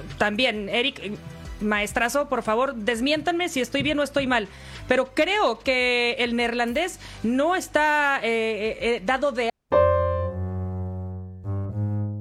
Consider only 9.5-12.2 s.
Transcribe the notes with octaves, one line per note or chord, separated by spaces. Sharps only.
F2 C5 D5
F#2
G2
G#2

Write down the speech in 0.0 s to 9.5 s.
también, Eric, maestrazo, por favor, desmiéntanme si estoy bien o estoy mal. Pero creo que el neerlandés no está eh, eh, dado de